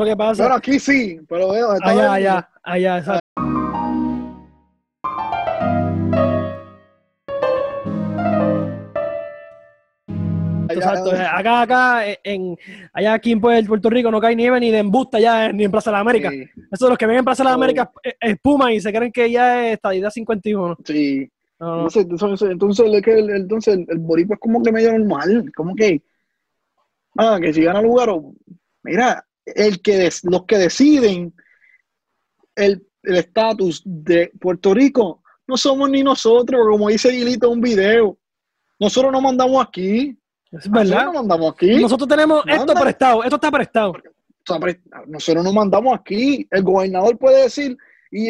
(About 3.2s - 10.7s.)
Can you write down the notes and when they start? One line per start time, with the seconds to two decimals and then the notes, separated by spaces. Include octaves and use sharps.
3.37 D2 D3 F#3 B3 D#4 C#6 D#6
3.55 C6 D6
3.73 G#5 A#5
5.04 C6 D6
5.18 G5 A5
5.32 F5 G5
5.47 E5 F#5
5.60 G2 E3 G3 B3 E4 D#5 F5
6.13 E5
6.17 C#5 D#5
7.28 C#5
7.42 C5 D5
7.56 C#5
7.70 C#5
7.84 G#2 E3 G#3 C4 D#4
8.18 F5
8.25 E5
8.33 D#5
8.40 C5 D5
8.96 D5 E5
10.08 A1 G2 E3 G#3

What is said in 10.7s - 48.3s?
Allá, exacto. allá. Acá, acá, en, allá aquí en Puerto Rico no cae nieve ni de embusta ya, ni en Plaza de la América. Sí, Eso los que ven en Plaza de la Oh. América eh, espuma y se creen que ya es estadidad 51. sí. No. Entonces, entonces, entonces, el, entonces el, el boricua es como que medio normal, como que, ah, que si gana lugar, mira, el que los que deciden el el estatus de Puerto Rico no somos ni nosotros, como dice Guilito en un video. Nosotros no mandamos aquí. Es Nosotros verdad. no mandamos aquí. Nosotros tenemos esto Manda. prestado, esto está prestado. Nosotros no mandamos aquí. El gobernador puede decir, y